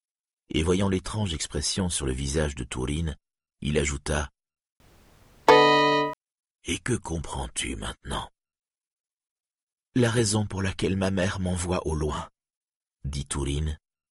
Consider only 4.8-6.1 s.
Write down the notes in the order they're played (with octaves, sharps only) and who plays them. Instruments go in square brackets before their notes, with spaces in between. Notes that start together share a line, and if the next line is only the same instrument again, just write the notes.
[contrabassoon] D3 [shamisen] B3 A4 [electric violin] D#5 B5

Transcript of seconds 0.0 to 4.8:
Et voyant l'étrange expression sur le visage de Tourine, il ajouta